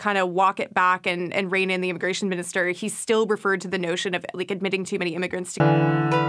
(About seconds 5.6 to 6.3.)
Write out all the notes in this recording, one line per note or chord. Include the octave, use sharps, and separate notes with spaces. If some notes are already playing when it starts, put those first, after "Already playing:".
Already playing: D3 E3 B4 F5 G#5
B4 F5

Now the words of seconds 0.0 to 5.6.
kind of walk it back and, and rein in the immigration minister he still referred to the notion of like admitting too many immigrants to